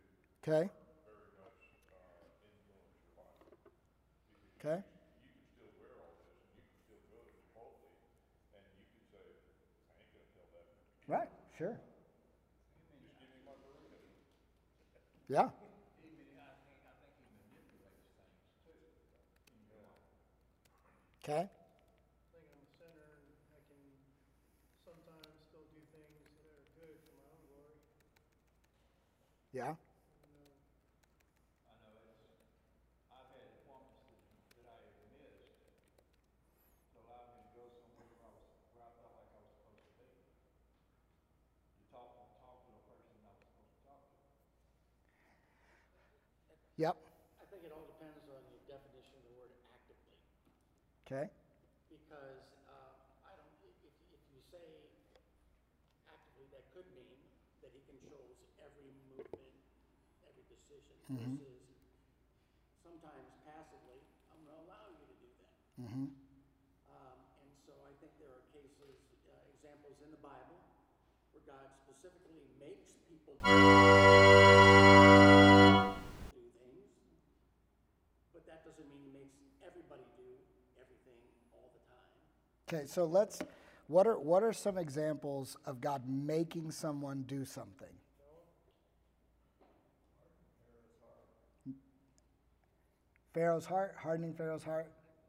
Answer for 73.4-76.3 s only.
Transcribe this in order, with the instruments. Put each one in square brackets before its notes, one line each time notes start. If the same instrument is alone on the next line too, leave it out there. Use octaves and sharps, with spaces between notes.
[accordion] G2 G3 B3 B5 C#6 F6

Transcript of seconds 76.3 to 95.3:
do things, but that doesn't mean he makes everybody do everything all the time. Okay, so let's what are what are some examples of God making someone do something? Pharaoh's heart, hardening Pharaoh's heart.